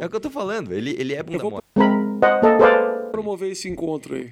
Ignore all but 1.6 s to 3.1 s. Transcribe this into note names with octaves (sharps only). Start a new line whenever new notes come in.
G#3 C4 A#4 B5
C5 D#5 F#5
A#3 A4 D#5
G#4 A4 B4 C5 D5 F5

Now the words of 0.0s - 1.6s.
É o que eu tô falando, ele, ele é bunda Eu vou mole.